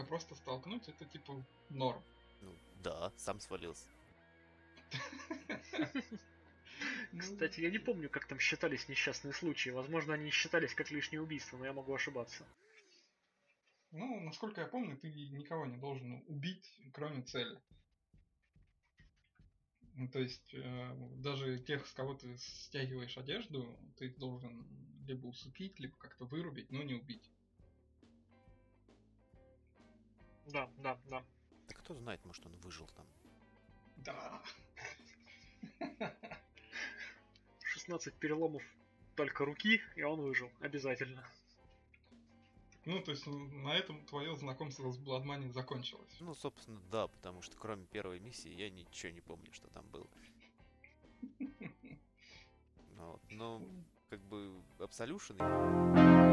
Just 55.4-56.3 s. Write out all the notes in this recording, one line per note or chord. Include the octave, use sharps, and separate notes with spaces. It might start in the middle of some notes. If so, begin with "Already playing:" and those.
Already playing: F2 C3 F3 C4 D#4
F2 C3 F3 C4 D#4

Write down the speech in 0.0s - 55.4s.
просто столкнуть, это типа норм. Ну, да, сам свалился. Ну, Кстати, я не помню, как там считались несчастные случаи. Возможно, они считались как лишнее убийство, но я могу ошибаться. Ну, насколько я помню, ты никого не должен убить, кроме цели. Ну, то есть, э, даже тех, с кого ты стягиваешь одежду, ты должен либо усыпить, либо как-то вырубить, но не убить. Да, да, да. Да кто знает, может он выжил там. Да. 16 переломов только руки, и он выжил. Обязательно. Ну, то есть, ну, на этом твое знакомство с Blood Money закончилось. Ну, собственно, да, потому что кроме первой миссии я ничего не помню, что там было. Вот, Но, как бы, Absolution